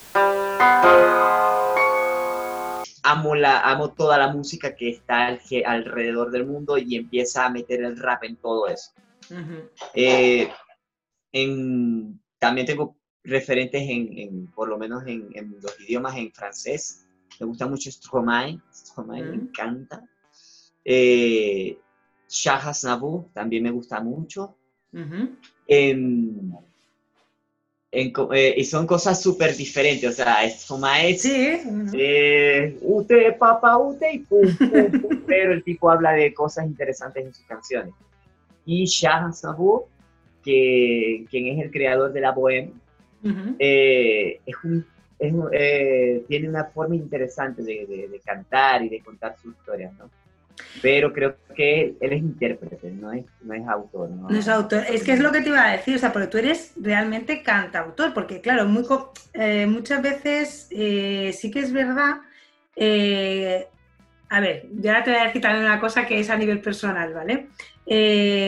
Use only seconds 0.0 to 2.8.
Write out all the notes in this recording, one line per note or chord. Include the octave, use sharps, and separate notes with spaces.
G3
B3 C6
F3 G#3 D#6
C#6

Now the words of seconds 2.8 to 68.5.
amo, la, amo toda la música que está alrededor del mundo y empieza a meter el rap en todo eso. Eh, en, también tengo referentes en, por lo menos en, los idiomas en francés. Me gusta mucho Stromae, Stromae me encanta. Eh, Shah también me gusta mucho. Eh, y son cosas súper diferentes, o sea, Stromae sí. eh, ute, papa, ute y pum, pero el tipo habla de cosas interesantes en sus canciones. Y Shah Aznavour, que, quien es el creador de la bohème, eh, es un, eh, tiene una forma interesante de, cantar y de contar sus historias, ¿no? Pero creo que él, es intérprete, no es, no es autor. ¿no? es autor, es que es lo que te iba a decir, o sea, porque tú eres realmente cantautor, porque claro, muy, eh, muchas veces sí que es verdad a ver, yo ahora te voy a decir también una cosa que es a nivel personal, ¿vale?